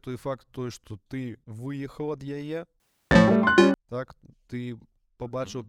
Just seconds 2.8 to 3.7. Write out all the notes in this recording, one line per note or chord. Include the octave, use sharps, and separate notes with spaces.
A1 A2 F3 C#5 A6
G3 A3
C6 F#6
G3 C#4 F4